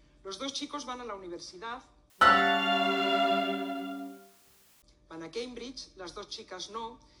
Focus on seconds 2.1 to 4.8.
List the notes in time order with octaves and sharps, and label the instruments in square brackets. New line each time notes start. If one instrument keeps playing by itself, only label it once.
[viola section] G3 F5 [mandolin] C#4 F#5 A5 [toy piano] E6 [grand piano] F#6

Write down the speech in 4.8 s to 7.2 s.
van a Cambridge, las dos chicas no.